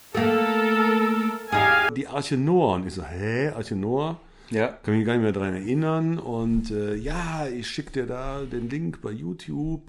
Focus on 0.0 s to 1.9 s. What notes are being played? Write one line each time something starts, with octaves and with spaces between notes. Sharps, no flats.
A3 A#3 A4 A#4
E2 D#4 G4 G#4 F5 G#5